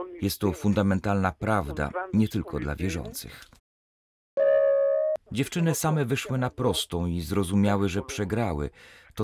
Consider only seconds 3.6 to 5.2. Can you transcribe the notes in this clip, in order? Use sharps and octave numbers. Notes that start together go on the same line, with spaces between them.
C#5 D#5